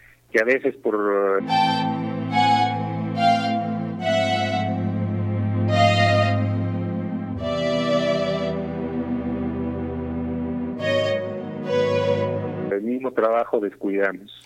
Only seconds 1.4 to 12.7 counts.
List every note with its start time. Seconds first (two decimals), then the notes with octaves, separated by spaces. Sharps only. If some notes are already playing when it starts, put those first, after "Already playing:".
Already playing: A2 E3 A3 C4
1.48 G5 A5
2.33 F#5 G#5
3.17 F5 G5
4.02 G#2 F3 A3 C4 E5 F#5
5.72 D#5 F5
7.41 E2 C3 E3 G3 B3 D5 E5
10.81 G#2 D#3 F#3 B3 C#5 D#5
11.66 B4 C#5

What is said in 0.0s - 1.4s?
que a veces por